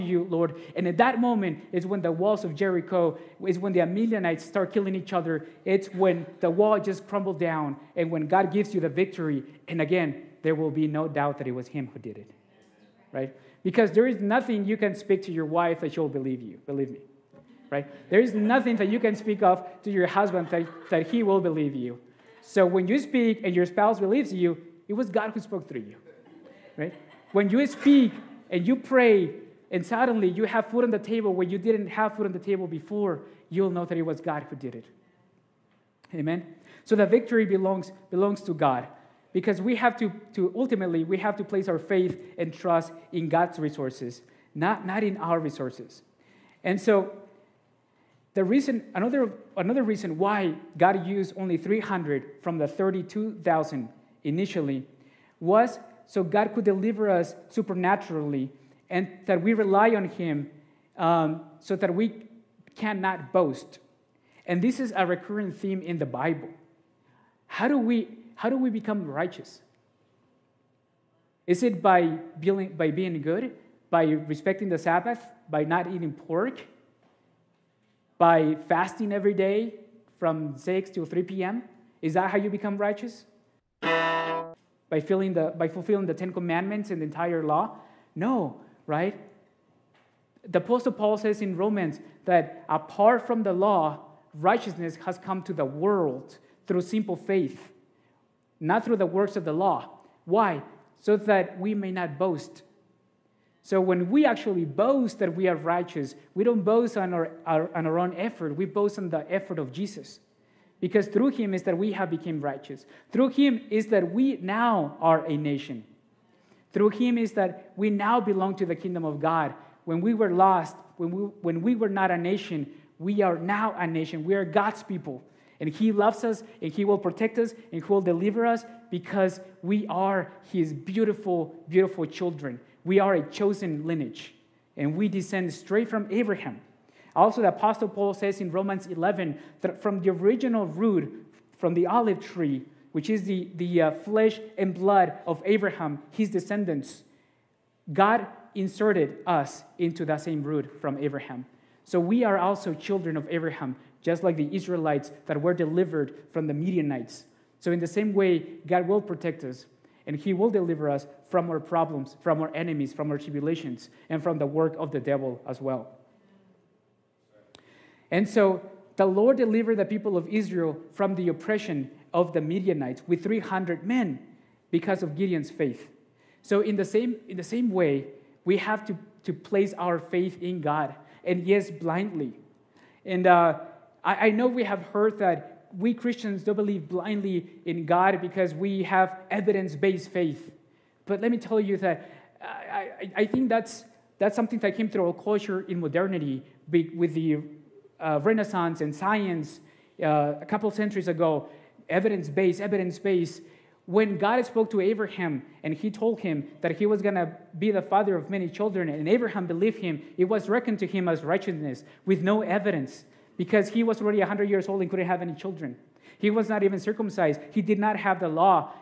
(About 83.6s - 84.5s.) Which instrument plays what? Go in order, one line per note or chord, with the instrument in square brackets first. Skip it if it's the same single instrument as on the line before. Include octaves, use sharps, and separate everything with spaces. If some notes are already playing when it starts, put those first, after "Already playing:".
[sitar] G2 B4 [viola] E3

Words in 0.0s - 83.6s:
you, Lord. And at that moment is when the walls of Jericho, is when the Amalekites start killing each other. It's when the wall just crumbles down and when God gives you the victory. And again, there will be no doubt that it was Him who did it. Right? Because there is nothing you can speak to your wife that she'll believe you. Believe me. Right? There is nothing that you can speak of to your husband that, that he will believe you. So when you speak and your spouse believes you, it was God who spoke through you. Right? When you speak and you pray and suddenly you have food on the table where you didn't have food on the table before, you'll know that it was God who did it. Amen. So the victory belongs belongs to God because we have to, to ultimately we have to place our faith and trust in God's resources, not, not in our resources. And so the reason, another, another reason why God used only 300 from the 32,000 initially was so God could deliver us supernaturally and that we rely on Him um, so that we cannot boast. And this is a recurring theme in the Bible. How do we, how do we become righteous? Is it by being, by being good, by respecting the Sabbath, by not eating pork? By fasting every day from 6 to 3 p.m.? Is that how you become righteous?